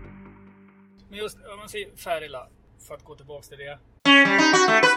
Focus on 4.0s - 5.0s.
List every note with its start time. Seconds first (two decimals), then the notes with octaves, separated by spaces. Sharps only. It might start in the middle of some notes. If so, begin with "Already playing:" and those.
4.05 C#4
4.25 G3
4.38 D#4
4.53 F#4
4.68 A3
4.83 B4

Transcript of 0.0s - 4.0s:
Men just om man säger Färila. För att gå tillbaka till det.